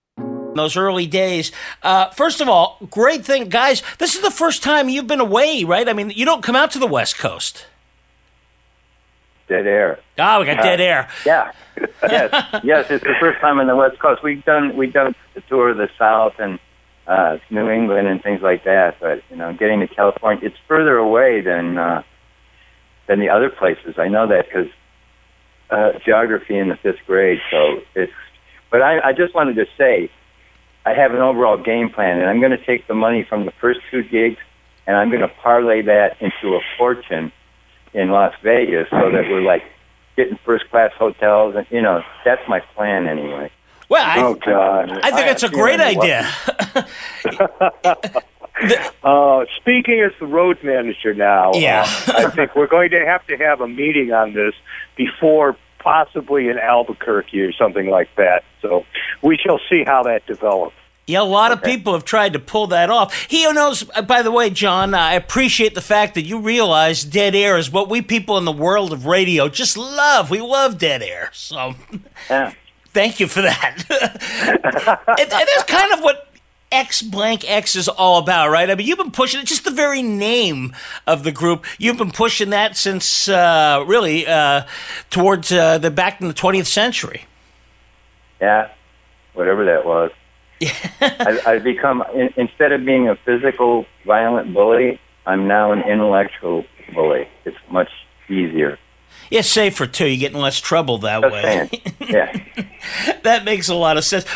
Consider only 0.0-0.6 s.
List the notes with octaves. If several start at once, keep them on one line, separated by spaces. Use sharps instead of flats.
A#2 C4 F4 G#4 C#5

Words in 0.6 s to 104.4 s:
those early days. Uh, first of all, great thing, guys. This is the first time you've been away, right? I mean, you don't come out to the West Coast. Dead air. Ah, we got dead air. Yeah. yes. Yes. It's the first time in the West Coast. We've done we've done the tour of the South and uh, New England and things like that. But you know, getting to California, it's further away than uh, than the other places. I know that because uh, geography in the fifth grade. So it's. But I, I just wanted to say, I have an overall game plan, and I'm going to take the money from the first two gigs, and I'm going to parlay that into a fortune in Las Vegas, so that we're like getting first class hotels, and you know that's my plan anyway. Well, I, oh God, I think it's a great idea. Uh, speaking as the road manager now, Yeah. uh, I think we're going to have to have a meeting on this before possibly in Albuquerque or something like that. So we shall see how that develops. Yeah, a lot of people have tried to pull that off. He who knows, uh, by the way, John, I appreciate the fact that you realize dead air is what we people in the world of radio just love. We love dead air. So Yeah. thank you for that. and, and that's kind of what X blank X is all about, right? I mean, you've been pushing it, just the very name of the group. You've been pushing that since uh, really uh, towards uh, the back in the 20th century. Yeah, whatever that was. I, I've become in, instead of being a physical, violent bully, I'm now an intellectual bully. It's much easier. It's safer too. You get in less trouble that Just way. Yeah. that makes a lot of sense.